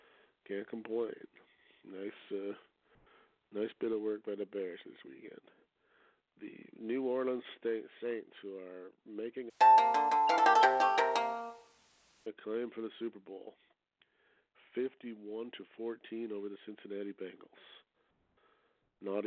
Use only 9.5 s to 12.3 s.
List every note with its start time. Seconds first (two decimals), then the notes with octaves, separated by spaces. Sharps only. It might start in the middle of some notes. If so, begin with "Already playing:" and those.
9.61 C3 A5
9.78 A#3
9.94 D3
10.11 D3
10.29 E3 F5
10.38 A4
10.46 A#3 G4
10.55 A4
10.63 C3 G4
10.80 A3 G4
10.98 C3 A#4
11.16 A#3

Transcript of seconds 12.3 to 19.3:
a claim for the Super Bowl, 51 to 14 over the Cincinnati Bengals. Not